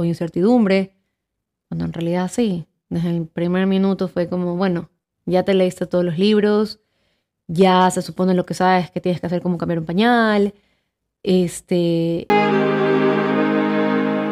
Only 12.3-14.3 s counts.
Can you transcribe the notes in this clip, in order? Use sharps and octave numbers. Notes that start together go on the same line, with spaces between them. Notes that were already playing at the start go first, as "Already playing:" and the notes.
Already playing: D#3 G#3 C4 G#4
G4
D#4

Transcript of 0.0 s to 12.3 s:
incertidumbre, cuando en realidad sí, desde el primer minuto fue como, bueno, ya te leíste todos los libros, ya se supone lo que sabes que tienes que hacer como cambiar un pañal, este,